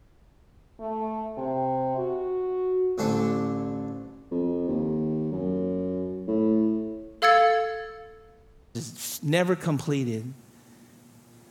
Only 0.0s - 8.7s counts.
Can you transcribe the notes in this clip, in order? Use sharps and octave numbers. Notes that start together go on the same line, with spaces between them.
A3
C3
F#4
A1 D3 C4 D4 A4 G#5
F2
D#2
F#2
A2
A4 F5 E6 G#6 A6 C#7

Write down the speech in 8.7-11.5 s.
It's never completed.